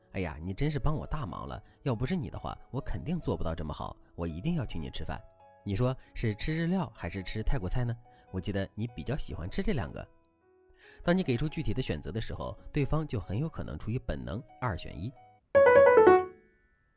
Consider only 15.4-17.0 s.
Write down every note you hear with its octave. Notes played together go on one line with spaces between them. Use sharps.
C#5
B4
C#5
B4
A4
F#4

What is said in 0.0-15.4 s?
：“哎呀，你真是帮我大忙了，要不是你的话，我肯定做不到这么好。我一定要请你吃饭。你说是吃日料还是吃泰国菜呢？我记得你比较喜欢吃这两个。”当你给出具体的选择的时候，对方就很有可能出于本能二选一。